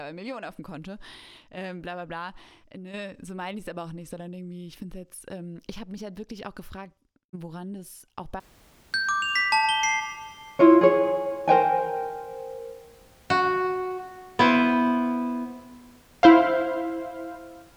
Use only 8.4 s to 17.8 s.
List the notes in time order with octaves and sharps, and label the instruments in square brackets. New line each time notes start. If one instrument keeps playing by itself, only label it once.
[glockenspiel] G6
D6
F7
B6
A5
G7
C7
[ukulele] E4 F4 C#5
G#4 C#5
A#4 C5 G5 G#5
[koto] F#4
B3 E4 C5
[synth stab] E4 C5 F5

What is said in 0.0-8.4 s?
aber Millionen auf dem Konto, ähm, bla bla bla. Ne, so meine ich es aber auch nicht, sondern irgendwie, ich finde jetzt, ähm, ich habe mich halt wirklich auch gefragt, woran das auch bei